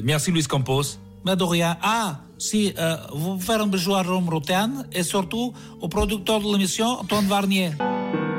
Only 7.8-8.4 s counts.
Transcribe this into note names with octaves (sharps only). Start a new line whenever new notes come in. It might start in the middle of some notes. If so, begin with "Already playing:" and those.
Already playing: G3 B3 F#5 G#5 A5
D#3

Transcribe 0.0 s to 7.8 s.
merci Luis Campos. Mais de rien. Ah, si, euh, vous faire un bisou à Rome Roten et surtout au producteur de l'émission, Antoine Varnier.